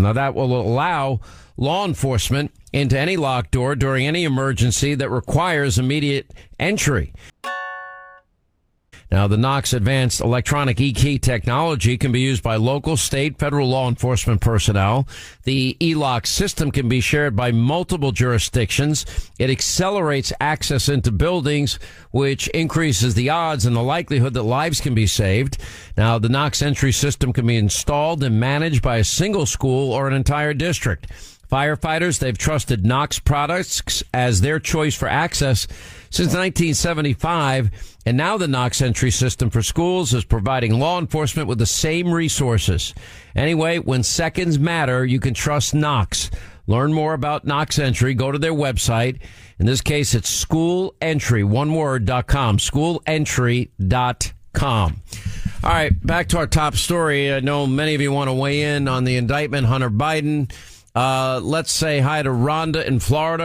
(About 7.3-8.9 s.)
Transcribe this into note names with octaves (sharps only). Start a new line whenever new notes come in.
C#5 F#5 A5